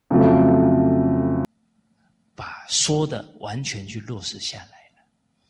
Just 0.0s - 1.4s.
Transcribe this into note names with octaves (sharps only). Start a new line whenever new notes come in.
F2 C#3 F#3 A3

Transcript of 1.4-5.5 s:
把说的完全去落实下来了。